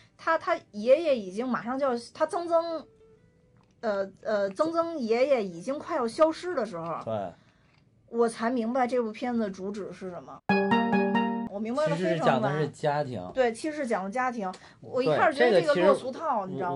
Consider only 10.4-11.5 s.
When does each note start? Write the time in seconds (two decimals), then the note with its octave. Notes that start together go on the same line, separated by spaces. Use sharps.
10.49 G3 G#5
10.71 A#3 A#5
10.93 G3 G#5
11.14 A#3 A#5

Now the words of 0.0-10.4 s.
他他爷爷已经马上就要他曾曾，呃呃曾曾爷爷已经快要消失的时候，对，我才明白这部片子的主旨是什么。